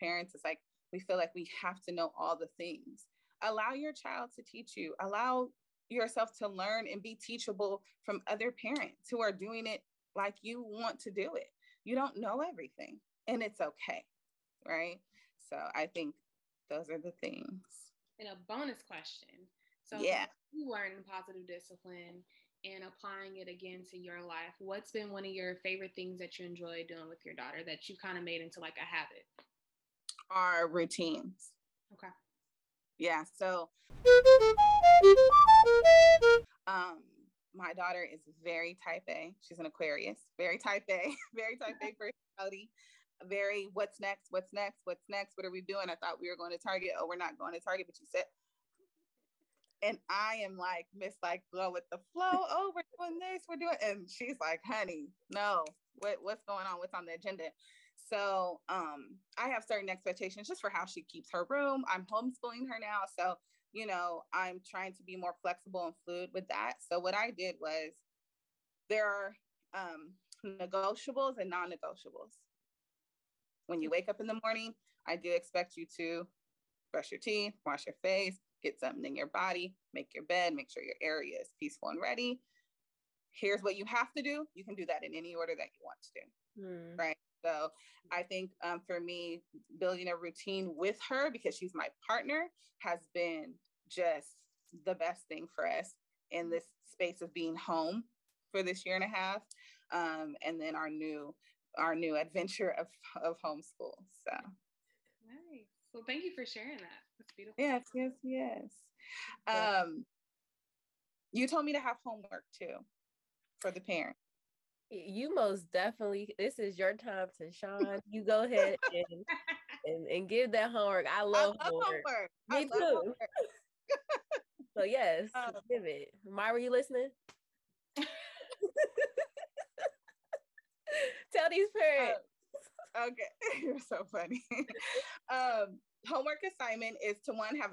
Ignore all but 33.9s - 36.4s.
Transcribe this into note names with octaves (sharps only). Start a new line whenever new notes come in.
B4
C5
A4
G#5
F5
G4
C5
D6
A5
A#4
E5
A#4